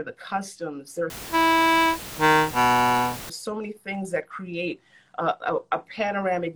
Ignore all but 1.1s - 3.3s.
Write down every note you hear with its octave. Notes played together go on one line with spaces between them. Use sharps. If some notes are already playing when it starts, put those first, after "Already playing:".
E4
D#3
B2